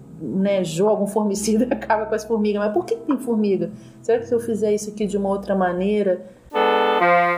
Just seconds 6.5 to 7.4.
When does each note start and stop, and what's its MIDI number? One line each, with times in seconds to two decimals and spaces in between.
6.54 6.99 56
6.54 6.99 59
6.54 6.99 62
6.54 6.99 69
7.00 7.33 53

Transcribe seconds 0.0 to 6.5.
né, joga um formicida e acaba com as formigas, mas por que tem formiga? Será que se eu fizer isso aqui de uma outra maneira,